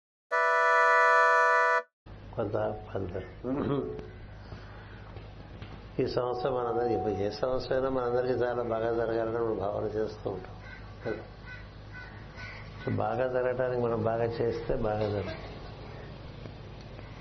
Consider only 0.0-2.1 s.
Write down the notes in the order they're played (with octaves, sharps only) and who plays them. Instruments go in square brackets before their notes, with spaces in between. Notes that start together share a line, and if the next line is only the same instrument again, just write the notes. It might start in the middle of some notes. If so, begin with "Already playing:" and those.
[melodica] B4 D5 E5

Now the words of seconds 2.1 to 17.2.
కొంత పంతరు ఈ సంవత్సరం మనందరికీ ఏ సంవత్సరం అయినా మనందరికీ చాలా బాగా జరగాలని మనం భావన చేస్తూ ఉంటాం కదా బాగా జరగటానికి మనం బాగా చేస్తే బాగా జరుగుతుంది